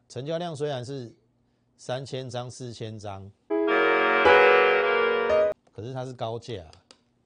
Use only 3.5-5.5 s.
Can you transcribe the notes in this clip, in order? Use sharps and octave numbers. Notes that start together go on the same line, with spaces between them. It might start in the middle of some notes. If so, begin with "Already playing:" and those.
Already playing: E4 G#4
A#2 F#3 A#3
A#2 F#3 A#3 G#4 B4
A#2 F#3 A#3
D#5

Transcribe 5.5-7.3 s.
可是它是高价，